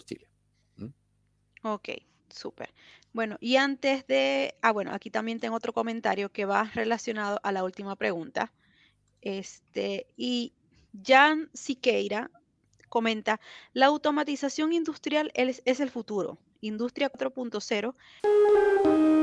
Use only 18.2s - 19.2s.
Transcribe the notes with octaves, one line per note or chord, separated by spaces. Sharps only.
G#4
G#4
G4
D#4